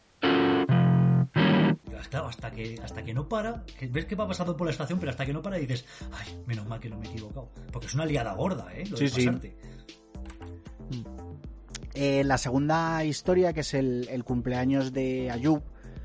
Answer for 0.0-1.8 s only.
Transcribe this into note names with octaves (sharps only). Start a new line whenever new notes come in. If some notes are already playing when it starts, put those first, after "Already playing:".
C#4 F4 F#4 A4 A#4
C3 F3
D#3 E3 F#3 G3 A#3 C#4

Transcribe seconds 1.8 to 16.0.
claro, hasta que, hasta que no para, ves que va pasando por la estación, pero hasta que no para dices, ay, menos mal que no me he equivocado. Porque es una liada gorda, ¿eh? Lo sí, sí. Eh, la segunda historia, que es el, el, cumpleaños de Ayub,